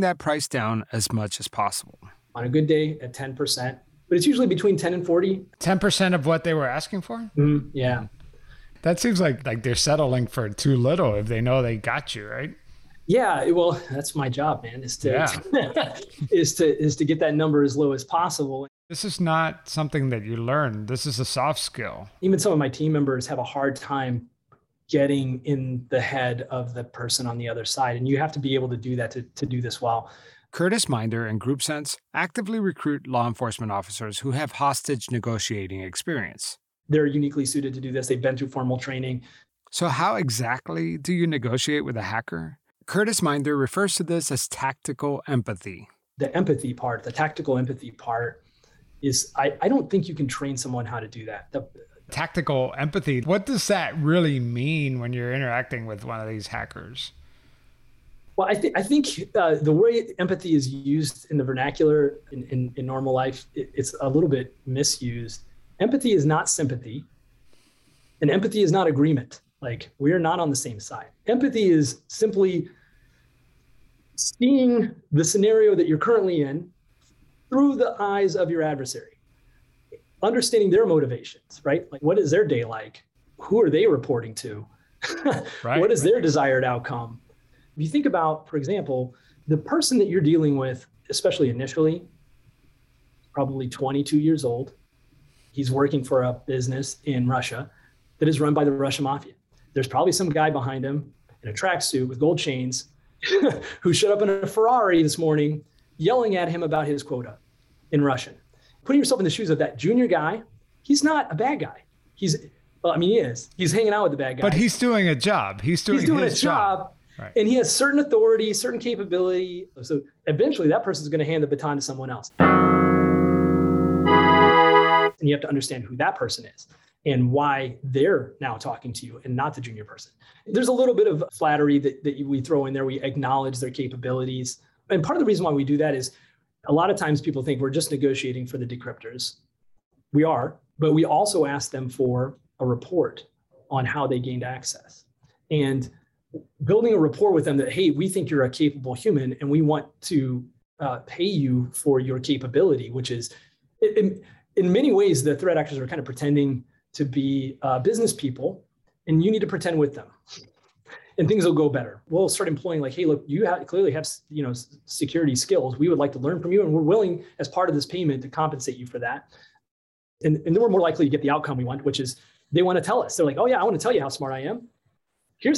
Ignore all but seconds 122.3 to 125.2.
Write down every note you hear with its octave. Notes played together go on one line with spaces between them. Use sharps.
F2 D#3 F#3
E3 G#4 B5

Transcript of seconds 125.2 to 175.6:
And you have to understand who that person is. And why they're now talking to you and not the junior person. There's a little bit of flattery that, that we throw in there. We acknowledge their capabilities. And part of the reason why we do that is a lot of times people think we're just negotiating for the decryptors. We are, but we also ask them for a report on how they gained access. And building a rapport with them that, hey, we think you're a capable human and we want to uh, pay you for your capability, which is in, in many ways, the threat actors are kind of pretending to be uh, business people and you need to pretend with them and things will go better. We'll start employing like, hey, look, you have, clearly have you know security skills. We would like to learn from you, and we're willing as part of this payment to compensate you for that. And, and then we're more likely to get the outcome we want, which is they want to tell us. They're like, oh yeah, I want to tell you how smart I am. Here's